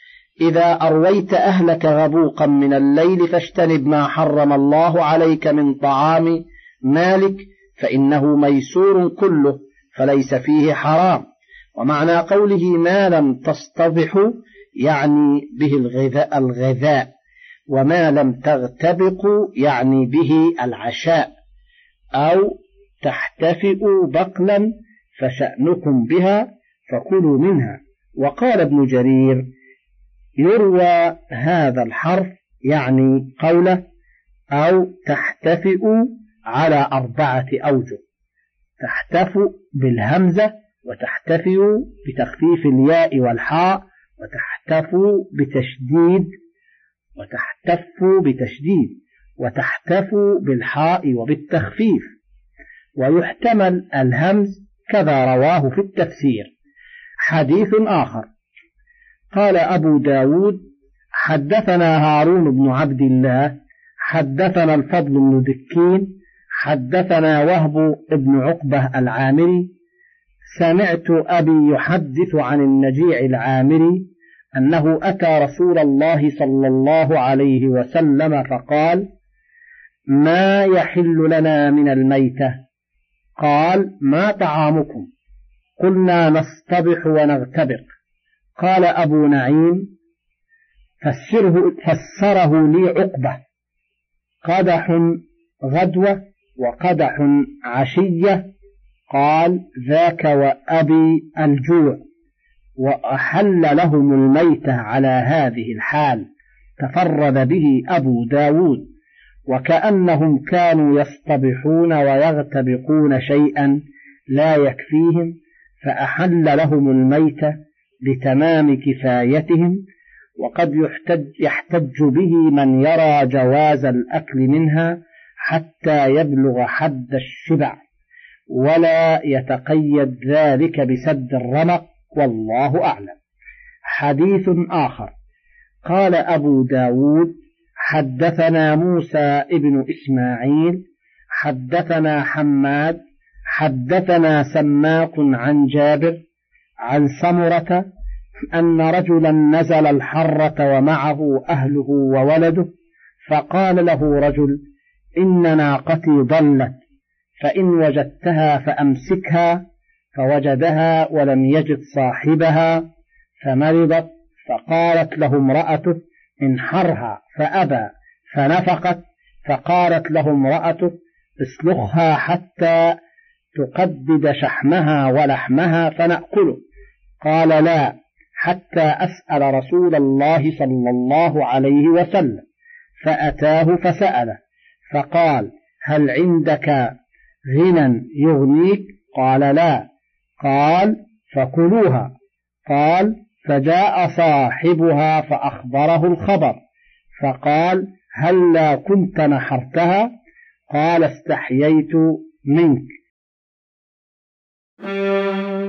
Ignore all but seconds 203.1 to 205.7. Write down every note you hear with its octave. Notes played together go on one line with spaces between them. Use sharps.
G3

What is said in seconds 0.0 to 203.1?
إذا أرويت أهلك غبوقا من الليل فاجتنب ما حرم الله عليك من طعام مالك فإنه ميسور كله فليس فيه حرام. ومعنى قوله ما لم تصطبحوا يعني به الغذاء, الغذاء وما لم تغتبقوا يعني به العشاء. أو تحتفئوا بقلا فشأنكم بها فكلوا منها. وقال ابن جرير يروى هذا الحرف يعني قوله أو تحتفئ على أربعة أوجه. تحتف بالهمزة وتحتفئ بتخفيف الياء والحاء وتحتف بتشديد وتحتف بتشديد وتحتف بالحاء وبالتخفيف. ويحتمل الهمز كذا رواه في التفسير. حديث آخر. قال أبو داود حدثنا هارون بن عبد الله حدثنا الفضل بن ذكين حدثنا وهب بن عقبة العامري سمعت أبي يحدث عن النجيع العامري أنه أتى رسول الله صلى الله عليه وسلم فقال ما يحل لنا من الميتة؟ قال ما طعامكم؟ قلنا نصطبح ونغتبق قال أبو نعيم فسره, فسره لي عقبة. قدح غدوة وقدح عشية. قال ذاك وأبي الجوع وأحل لهم الميتة على هذه الحال. تفرد به أبو داود وكأنهم كانوا يصطبحون ويغتبقون شيئا لا يكفيهم فأحل لهم الميتة بتمام كفايتهم وقد يحتج, يحتج به من يرى جواز الأكل منها حتى يبلغ حد الشبع ولا يتقيد ذلك بسد الرمق والله أعلم. حديث آخر. قال أبو داود حدثنا موسى ابن إسماعيل حدثنا حماد حدثنا سماق عن جابر عن سمرة أن رجلا نزل الحرة ومعه أهله وولده فقال له رجل إن ناقتي ضلت فإن وجدتها فأمسكها فوجدها ولم يجد صاحبها فمرضت فقالت له امرأته انحرها فأبى فنفقت فقالت له امرأته اسلخها حتى تقدد شحمها ولحمها فنأكله. قال لا حتى أسأل رسول الله صلى الله عليه وسلم فأتاه فسأله فقال هل عندك غنى يغنيك؟ قال لا. قال فكلوها. قال فجاء صاحبها فأخبره الخبر فقال هل لا كنت نحرتها؟ قال استحييت منك.